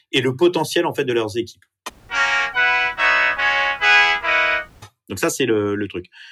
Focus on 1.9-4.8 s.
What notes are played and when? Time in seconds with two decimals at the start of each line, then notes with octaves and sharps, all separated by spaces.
2.11 A#3 C#4 F#4 A#4
2.54 E4 B4 F#5
2.96 B3 D#4 F#4 C#5 E5
3.37 G#3 C#4 F#4 C#5
3.79 E4 G#4 B4 F#5
4.22 A#3 E4 B4 D#5 F#5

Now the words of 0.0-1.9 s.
et le potentiel en fait de leurs équipes.